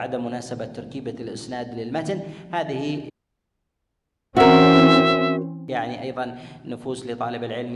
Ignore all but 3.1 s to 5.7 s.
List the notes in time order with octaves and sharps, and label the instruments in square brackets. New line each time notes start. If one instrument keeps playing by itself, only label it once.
[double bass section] E3 C4 C#4 [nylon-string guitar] F#4 A#4 [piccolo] E5